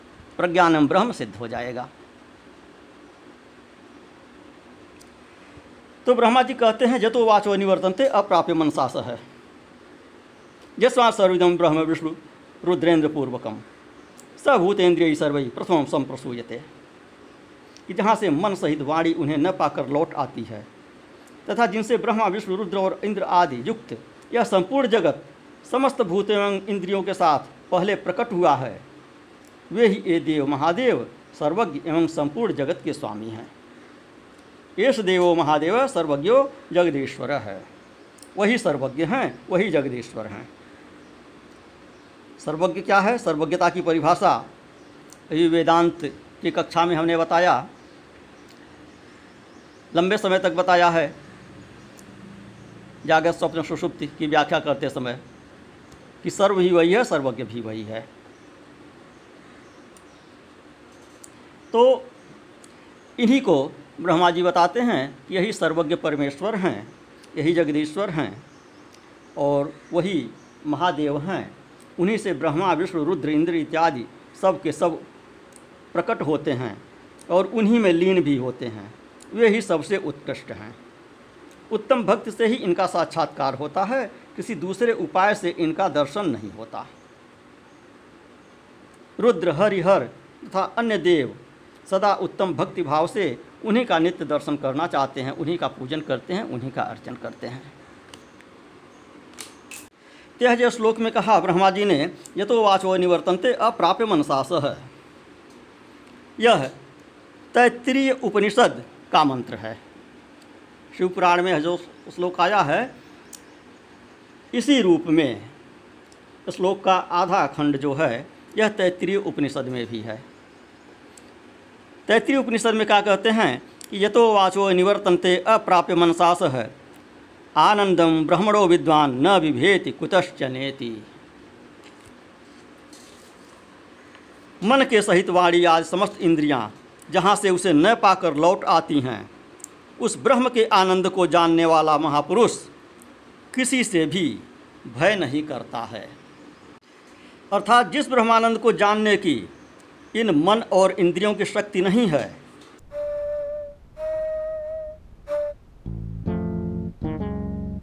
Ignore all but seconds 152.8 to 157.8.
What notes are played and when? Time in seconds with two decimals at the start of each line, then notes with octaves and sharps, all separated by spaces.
152.92 D5
153.98 D#5
155.28 D5
155.86 A1
156.26 A1 F2 F3 A3
157.01 F1 A2 D#3
157.17 C#2 F#2 G#3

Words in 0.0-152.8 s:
प्रज्ञानम ब्रह्म सिद्ध हो जाएगा। तो ब्रह्मा जी कहते हैं, जतो वाचो निवर्तनते, अप्राप्य मनसास है। जस्वा सर्विदम ब्रह्म विष्णु रुद्रेंद्र पूर्वकम सभूतेन्द्रिय सर्वई प्रथम संप्रसूयते कि जहाँ से मन सहित वाणी उन्हें न पाकर लौट आती है। तथा जिनसे ब्रह्मा, विष्णु, रुद्र और इंद्र आदि युक्त, यह संपूर्ण जगत, समस्त भूत एवं इंद्रियों के साथ पहले प्रकट हुआ है। वे ही ये देव महादेव, सर्वज्ञ एवं संपूर्ण जगत के स्वामी हैं। येष देवो महादेव सर्वज्ञो जगदीश्वर है। वही सर्वज्ञ हैं, वही जगदीश्वर हैं। सर्वज्ञ क्या है? सर्वज्ञता की परिभाषा ये वेदांत की कक्षा में हमने बताया। लंबे समय तक बताया है। जागृत स्वप्न सुषुप्ति की व्याख्या करते समय कि सर्व ही वही है, सर्वज्ञ भी वही है। तो इन्हीं को ब्रह्मा जी बताते हैं कि यही सर्वज्ञ परमेश्वर हैं, यही जगदीश्वर हैं और वही महादेव हैं। उन्हीं से ब्रह्मा, विष्णु, रुद्र, इंद्र इत्यादि सब के सब प्रकट होते हैं और उन्हीं में लीन भी होते हैं। वे ही सबसे उत्कृष्ट हैं। उत्तम भक्त से ही इनका साक्षात्कार होता है, किसी दूसरे उपाय से इनका दर्शन नहीं होता। रुद्र हरिहर तथा अन्य देव सदा उत्तम भक्ति भाव से उन्हीं का नित्य दर्शन करना चाहते हैं, उन्हीं का पूजन करते हैं, उन्हीं का अर्चन करते हैं। त्यह जो श्लोक में कहा, ब्रह्मा जी ने यथो वाचो निवर्तनते अप्राप्य मनसास है यह तैत्रीय उपनिषद का मंत्र है। शिवपुराण में जो श्लोक आया है, इसी रूप में श्लोक का आधा खंड जो है, यह तैतृय उपनिषद में भी है। तैतृय उपनिषद में क्या कहते हैं कि यतो वाचो निवर्तनते अप्राप्य मनसास है। आनंदम ब्रह्मणो विद्वान न विभेति कुतश्चनेति मन के सहित वाणी आज समस्त इंद्रियाँ जहाँ से उसे न पाकर लौट आती हैं, उस ब्रह्म के आनंद को जानने वाला महापुरुष किसी से भी भय नहीं करता है। अर्थात जिस ब्रह्मानंद को जानने की इन मन और इंद्रियों की शक्ति नहीं है।